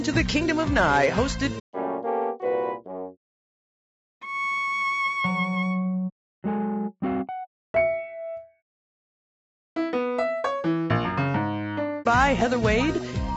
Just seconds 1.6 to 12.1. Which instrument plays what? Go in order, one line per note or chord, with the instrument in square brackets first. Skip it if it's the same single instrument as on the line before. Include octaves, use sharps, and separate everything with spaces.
[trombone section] F#2 A#2 G3 A3 C#4
A#3 B3 C#4 G4 A4
C2 A#2 F#4 B4
F#2
[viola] C#6
[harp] F#3
[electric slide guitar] F#3 G#3 A4 G#5
G3 C4 F#4 F5
F#5
[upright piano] E5 C#7
[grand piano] E4
B3
E5
C#5
E3
A#1
F#2
C#3
G#2
D4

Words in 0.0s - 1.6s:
to the Kingdom of Nye, hosted